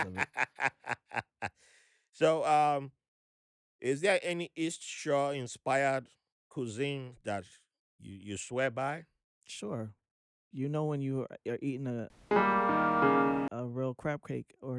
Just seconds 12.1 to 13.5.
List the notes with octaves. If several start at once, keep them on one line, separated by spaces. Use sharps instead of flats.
G#3
G3 A#3
D#3
C#3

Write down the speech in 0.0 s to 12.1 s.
of it. so, um, is there any East Shore inspired cuisine that you, you swear by? Sure, you know when you are are eating a,